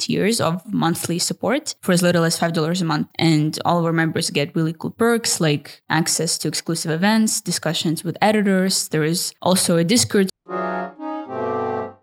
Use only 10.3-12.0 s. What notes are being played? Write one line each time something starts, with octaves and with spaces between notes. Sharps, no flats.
E3 F#3 D4 F4 F#4 G#4
C#4 D#4
G2 B2 A3 C4 G4